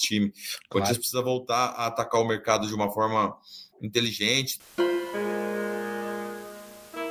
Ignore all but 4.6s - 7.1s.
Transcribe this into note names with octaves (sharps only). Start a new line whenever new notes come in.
F4 C5 B5
A#2 G#3
A#3 E4